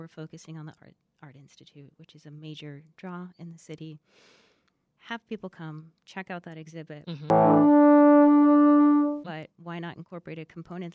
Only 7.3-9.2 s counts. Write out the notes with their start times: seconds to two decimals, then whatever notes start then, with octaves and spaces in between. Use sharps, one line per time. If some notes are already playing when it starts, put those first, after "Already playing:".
Already playing: A2 E3
7.46 D4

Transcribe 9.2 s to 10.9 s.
but why not incorporate a component